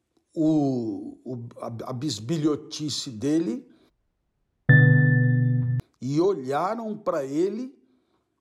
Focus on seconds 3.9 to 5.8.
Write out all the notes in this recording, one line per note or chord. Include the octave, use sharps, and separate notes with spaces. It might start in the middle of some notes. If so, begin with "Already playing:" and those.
B2 D3 B3 A6